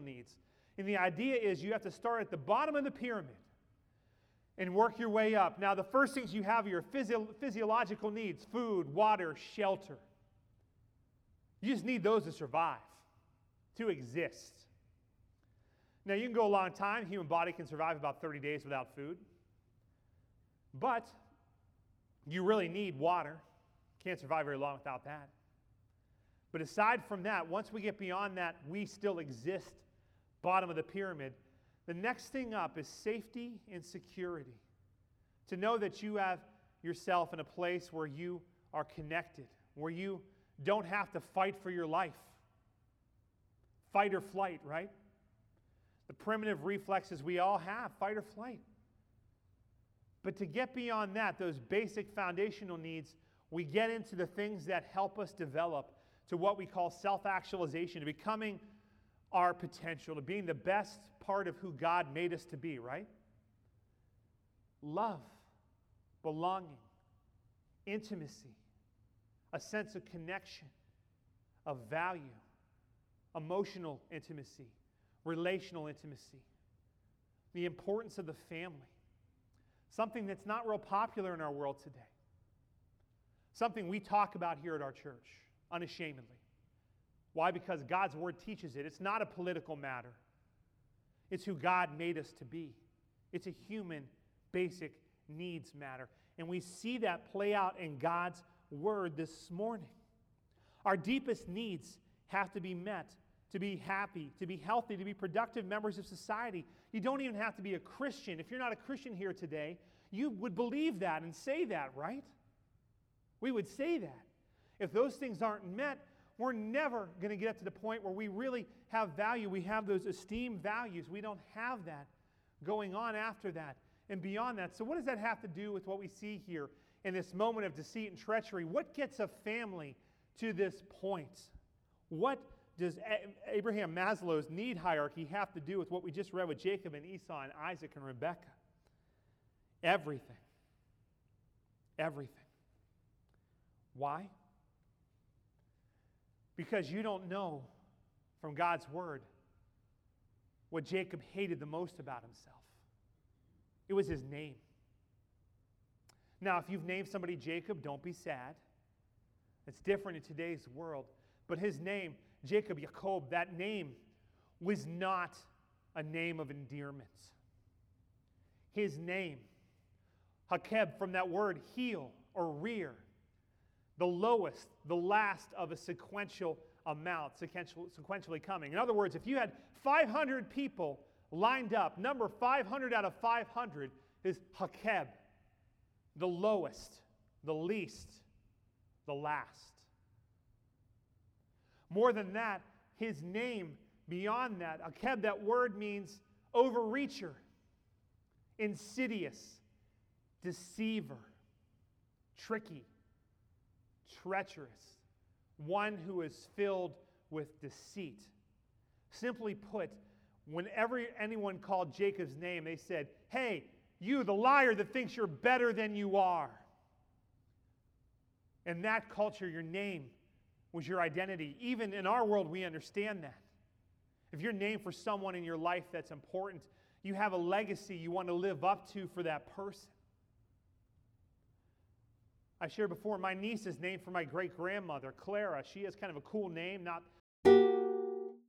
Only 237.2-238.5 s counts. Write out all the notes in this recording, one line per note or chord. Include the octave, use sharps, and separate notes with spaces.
A#3 F#4 G4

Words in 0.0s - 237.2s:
needs. And the idea is you have to start at the bottom of the pyramid and work your way up. Now, the first things you have are your physio- physiological needs food, water, shelter. You just need those to survive, to exist. Now, you can go a long time. Human body can survive about 30 days without food. But you really need water. Can't survive very long without that. But aside from that, once we get beyond that, we still exist bottom of the pyramid. The next thing up is safety and security. To know that you have yourself in a place where you are connected, where you don't have to fight for your life. Fight or flight, right? The primitive reflexes we all have fight or flight. But to get beyond that, those basic foundational needs, we get into the things that help us develop to what we call self actualization, to becoming our potential, to being the best part of who God made us to be, right? Love, belonging, intimacy, a sense of connection, of value, emotional intimacy, relational intimacy, the importance of the family, something that's not real popular in our world today, something we talk about here at our church unashamedly. Why? Because God's word teaches it. It's not a political matter, it's who God made us to be. It's a human, basic needs matter. And we see that play out in God's word this morning. Our deepest needs have to be met to be happy, to be healthy, to be productive members of society. You don't even have to be a Christian. If you're not a Christian here today, you would believe that and say that, right? We would say that. If those things aren't met, we're never going to get to the point where we really have value. We have those esteemed values. We don't have that going on after that and beyond that. So, what does that have to do with what we see here in this moment of deceit and treachery? What gets a family to this point? What does Abraham Maslow's need hierarchy have to do with what we just read with Jacob and Esau and Isaac and Rebekah? Everything. Everything. Why? Because you don't know from God's word what Jacob hated the most about himself. It was his name. Now, if you've named somebody Jacob, don't be sad. It's different in today's world. But his name, Jacob, Jacob, that name was not a name of endearment. His name, Hakeb, from that word heel or rear, the lowest, the last of a sequential amount, sequentially coming. In other words, if you had 500 people lined up, number 500 out of 500 is Hakeb, the lowest, the least, the last. More than that, his name beyond that, Akeb, that word means overreacher, insidious, deceiver, tricky, treacherous, one who is filled with deceit. Simply put, whenever anyone called Jacob's name, they said, Hey, you, the liar that thinks you're better than you are. In that culture, your name was your identity. Even in our world, we understand that. If you're named for someone in your life that's important, you have a legacy you want to live up to for that person. I shared before, my niece is named for my great grandmother, Clara. She has kind of a cool name, not